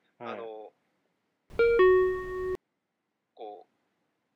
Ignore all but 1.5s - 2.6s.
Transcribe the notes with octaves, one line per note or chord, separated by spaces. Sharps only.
A#4
F#4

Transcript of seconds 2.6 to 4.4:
こう